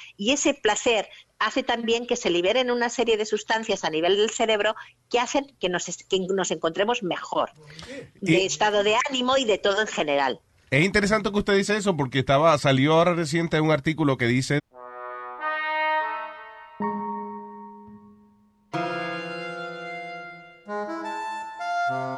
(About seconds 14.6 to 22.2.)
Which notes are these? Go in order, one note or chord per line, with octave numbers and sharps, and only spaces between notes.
B2
D#4
A3
G#3 A#5 C#6
E3 F3 F5
G#3
E4
A5
F5
C3